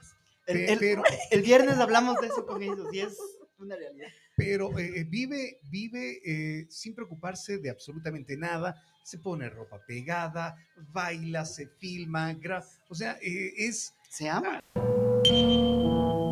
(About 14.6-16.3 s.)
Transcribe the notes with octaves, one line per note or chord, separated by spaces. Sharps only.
A#2 G3 A3 B4
D1 A#3 G7
E3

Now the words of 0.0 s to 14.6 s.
El, el- pero, el viernes hablamos de eso con ellos y es una realidad. Pero eh, vive, vive eh, sin preocuparse de absolutamente nada. Se pone ropa pegada, baila, se filma, gra- o sea, eh, es Se ama.